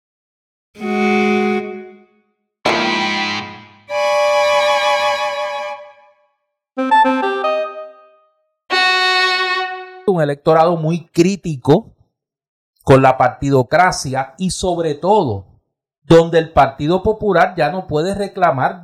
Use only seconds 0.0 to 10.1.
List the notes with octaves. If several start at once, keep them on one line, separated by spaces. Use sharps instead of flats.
G#3 F#4
G#2 F3 A#3 E4 G5 B5
D5 G#5 B5 C#6
C4
A5
C4
G4
D#5
F#4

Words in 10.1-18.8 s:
un electorado muy crítico con la partidocracia y sobre todo donde el Partido Popular ya no puede reclamar